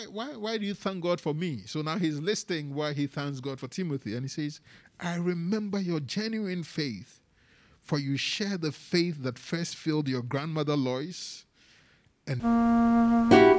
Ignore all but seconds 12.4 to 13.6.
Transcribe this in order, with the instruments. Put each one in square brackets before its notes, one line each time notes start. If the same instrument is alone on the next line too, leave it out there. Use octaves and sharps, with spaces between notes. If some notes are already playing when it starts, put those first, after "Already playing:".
[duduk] A#3
[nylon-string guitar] E4 F#4 G4